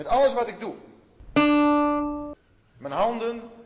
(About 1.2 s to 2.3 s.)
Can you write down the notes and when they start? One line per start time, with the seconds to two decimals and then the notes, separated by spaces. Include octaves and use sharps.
1.36 D4